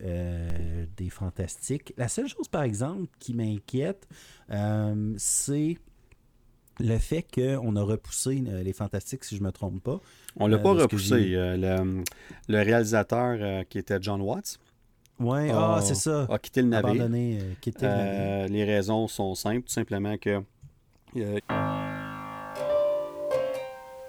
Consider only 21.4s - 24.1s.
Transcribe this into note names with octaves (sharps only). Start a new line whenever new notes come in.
G#1
D3 F3 G3
D5
A3 A#3 C#4 C5
G5 A#5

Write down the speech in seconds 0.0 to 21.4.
euh, des Fantastiques. La seule chose, par exemple, qui m'inquiète, c'est le fait qu'on a repoussé les Fantastiques, si je me trompe pas. On l'a pas repoussé. le, le réalisateur qui était John Watts Ouais, Ah, c'est ça. a quitté le navire. Abandonné, euh, quitter le navire. Euh, les raisons sont simples, tout simplement que euh,